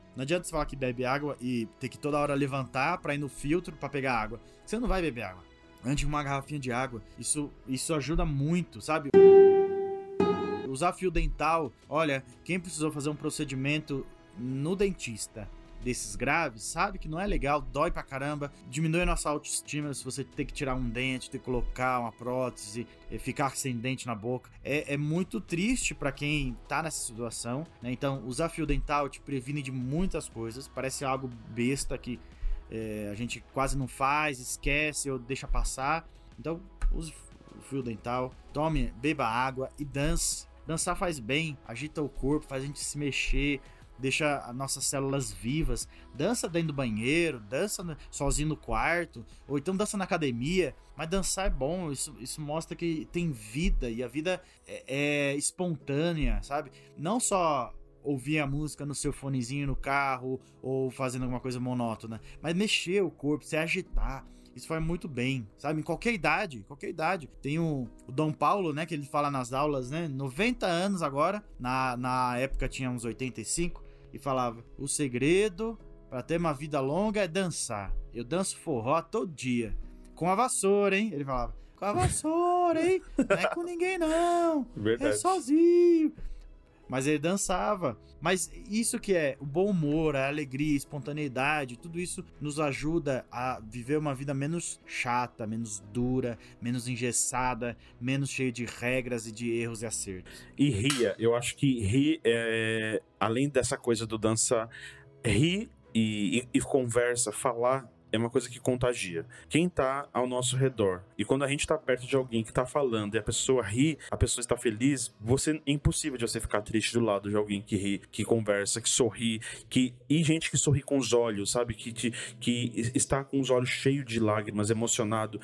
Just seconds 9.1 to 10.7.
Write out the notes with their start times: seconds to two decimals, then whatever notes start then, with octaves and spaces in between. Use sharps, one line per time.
9.14 G4
10.20 G#4